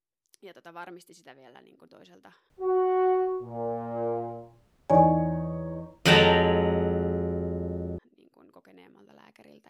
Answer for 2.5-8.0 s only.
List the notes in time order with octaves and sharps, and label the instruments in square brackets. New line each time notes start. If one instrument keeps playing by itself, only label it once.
[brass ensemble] F#4
A#2
[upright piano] E2 D#4 C#5 [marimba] D5 G#5
[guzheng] F2 F#3 G#3 G5 A5 A#5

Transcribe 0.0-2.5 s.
Ja tota, varmisti sitä vielä niin kuin toiselta